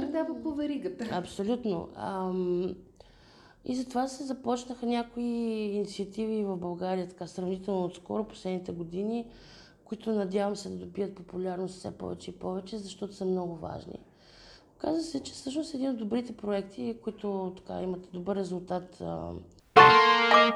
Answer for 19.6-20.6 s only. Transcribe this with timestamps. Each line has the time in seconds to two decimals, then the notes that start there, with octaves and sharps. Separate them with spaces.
19.77 C2 F#3 A4 F#5 A5 C6 C#6
19.88 A#3
20.31 D#5 G#5 D6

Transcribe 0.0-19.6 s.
се предава по веригата. Абсолютно. Ам... И затова се започнаха някои инициативи в България, така сравнително отскоро, последните години, които надявам се да добият популярност все повече и повече, защото са много важни. Каза се, че всъщност един от добрите проекти, които така, имат добър резултат